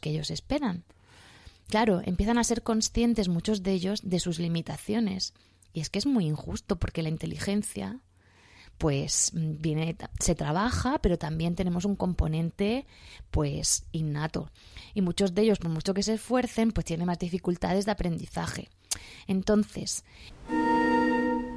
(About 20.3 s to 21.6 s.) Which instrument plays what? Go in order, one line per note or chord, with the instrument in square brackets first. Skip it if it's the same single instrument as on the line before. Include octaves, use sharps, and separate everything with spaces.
[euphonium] B3 [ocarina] D#4 [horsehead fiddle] A#4 A#5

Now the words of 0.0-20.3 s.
que ellos esperan. Claro, empiezan a ser conscientes muchos de ellos de sus limitaciones. Y es que es muy injusto porque la inteligencia, pues mm, viene, se trabaja, pero también tenemos un componente, pues, innato. Y muchos de ellos, por mucho que se esfuercen, pues tienen más dificultades de aprendizaje. Entonces,